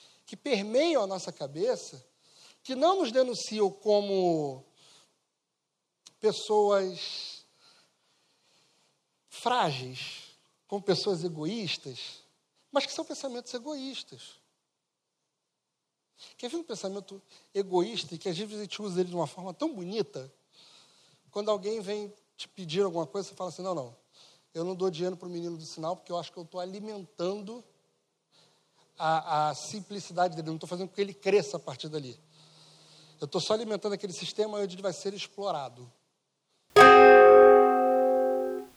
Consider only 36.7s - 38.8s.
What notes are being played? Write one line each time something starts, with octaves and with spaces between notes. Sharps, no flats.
C4 F#4 G#4